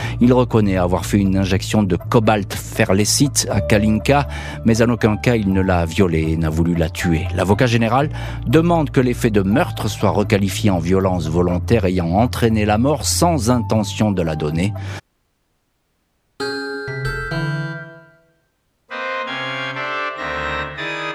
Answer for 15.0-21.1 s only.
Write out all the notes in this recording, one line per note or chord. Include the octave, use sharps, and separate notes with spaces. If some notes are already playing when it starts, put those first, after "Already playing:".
C#4 G#4 F6 G6
C3 B6
F1 A4 F6 G6
D3 E3
A#3 C4 B4 C5 D#5
C3 C#4 F5 G5 G#6
D4 G4 A4 C5 D5 E5
D2 D#3 C4 E5 A#6
D#3 E4 G#4 D5 D#6 A6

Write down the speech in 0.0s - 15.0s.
Il reconnaît avoir fait une injection de cobalt ferlécite à Kalinka, mais en aucun cas il ne l'a violée et n'a voulu la tuer. L'avocat général demande que l'effet de meurtre soit requalifié en violence volontaire ayant entraîné la mort sans de la donner.